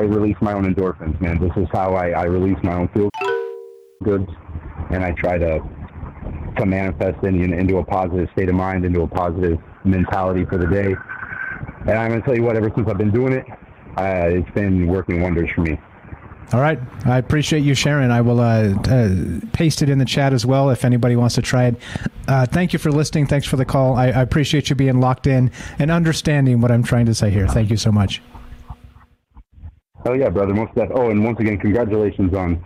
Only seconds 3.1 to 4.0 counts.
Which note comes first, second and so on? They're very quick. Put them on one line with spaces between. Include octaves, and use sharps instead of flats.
A5 F#5 G4 B5 A#4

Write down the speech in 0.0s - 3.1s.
release my own endorphins, man. This is how I, I release my own feel